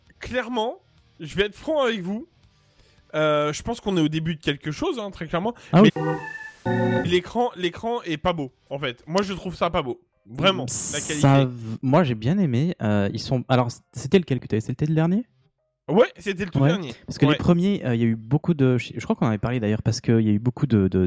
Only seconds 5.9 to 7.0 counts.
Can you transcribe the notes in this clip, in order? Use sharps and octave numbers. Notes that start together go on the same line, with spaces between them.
D#3 G4 B4 A#5
A5
A#2 F#3 C4 F#5 A5 A#6